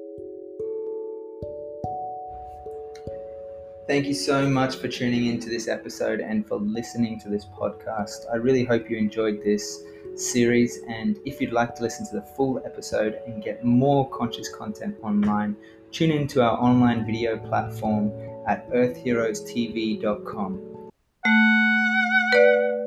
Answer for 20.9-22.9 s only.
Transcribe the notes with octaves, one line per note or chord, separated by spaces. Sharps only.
A3 F#5
B4 D5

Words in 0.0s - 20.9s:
Thank you so much for tuning into this episode and for listening to this podcast. I really hope you enjoyed this series. And if you'd like to listen to the full episode and get more conscious content online, tune into our online video platform at earthheroestv.com.